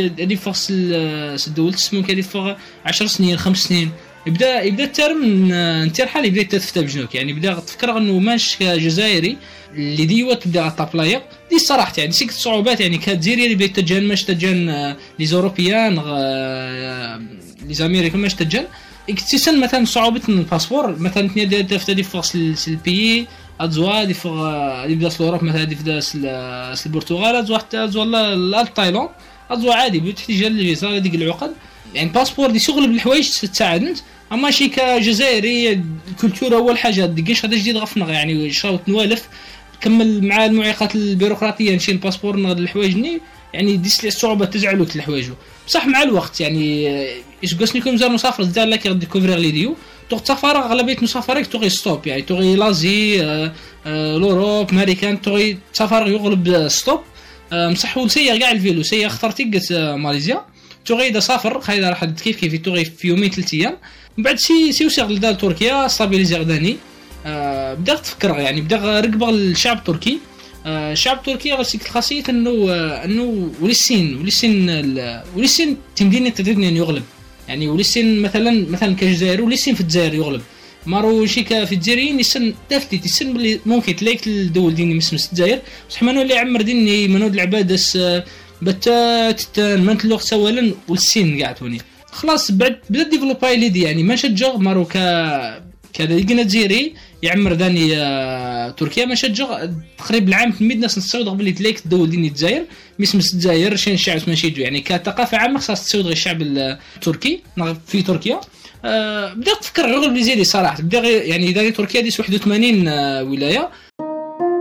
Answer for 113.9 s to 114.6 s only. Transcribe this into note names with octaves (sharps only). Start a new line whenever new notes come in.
D#4
F4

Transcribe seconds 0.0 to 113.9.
غادي فاس الدول تسمو كادي فوق 10 سنين خمس سنين. يبدا يبدأ الترم نتاع الحال يبدأ يتفتى بجنوك. يعني بدأ تفكر انه ماش كجزائري اللي ديوت بدأ طابلايا دي صراحة يعني سيك صعوبات يعني كجزائري اللي بدا تجان ماش تجان لي زوروبيان لي زاميريكان ماش تجان اكتسن مثلا صعوبة الباسبور مثلا تنيا دافتا دي فوق البيي ادزوا دي فوق دي بدا الاوروب مثلا دي بدا البرتغال ادزوا حتى ادزوا تايلاند ادزوا عادي بتحتاج الفيزا ديك العقد. يعني باسبور دي شغل بالحوايج تساعد أنت. أما شي كجزائري الكولتور أول حاجة ديكاش هذا جديد غفنا يعني شاوت نوالف. كمل مع المعيقات البيروقراطية نشي الباسبور نغد الحوايج ني يعني ديس الصعوبة تزعلوك الحوايج. بصح مع الوقت يعني إيش قصني كون زار مسافر زدار لك ديكوفرير لي ديو. توغ تسافر أغلبية مسافرك توغي ستوب يعني توغي لازي آه آه لوروب ماريكان توغي تسافر يغلب ستوب. آه مسحول سير كاع الفيلو سير اخترتي قلت ماليزيا. توغي دا سافر خايدا راح كيف كيف توغي في يومين ثلاث أيام. من بعد سي سي وسيغ تركيا ستابيليزي غداني بدا تفكر يعني بدأ ركب الشعب التركي. آه الشعب التركي غاسيك الخاصية إنه آه إنه ولسين ولسين ولسين تمديني تدريني يغلب. يعني ولسين مثلا مثلا كجزائر ولسين في الجزائر يغلب. مارو شيكا في الجزائريين يسن دافتي تسن بلي ممكن تلاقي الدول ديني مسمس الجزائر. بصح منو اللي عمر ديني منو العباد بتات من اللغة سوالا والسين قاعد هوني. خلاص بعد بدا ديفلوباي ليدي يعني. ما شجع مارو كا كذا يقنا تزيري يعمر داني آه تركيا. ما شجع تقريبا العام في ناس نتصود قبل تلاقي الدول ديني الجزائر مسمس الجزائر شين الشعب ماشي يعني كثقافة عامة خاص تصود غير الشعب التركي في تركيا. آه بدأ تفكر غير بليزيري صراحة. بدأ يعني داني تركيا ديس 81 آه ولاية